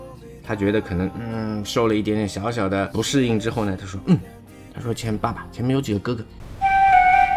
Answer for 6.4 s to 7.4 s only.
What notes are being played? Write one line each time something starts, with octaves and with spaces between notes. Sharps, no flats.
G5
F#5
G5